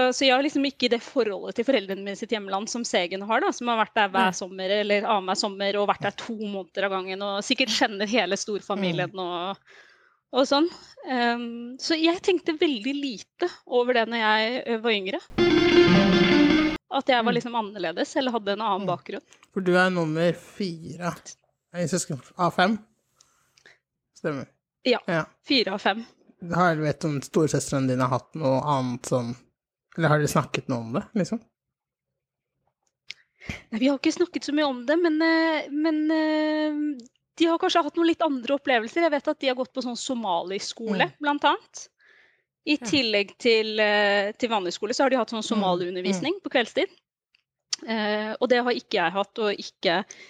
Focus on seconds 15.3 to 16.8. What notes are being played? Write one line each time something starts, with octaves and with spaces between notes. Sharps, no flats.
F4
D#4
F4
D#4
F4
F3
G3
F4
D4
D#4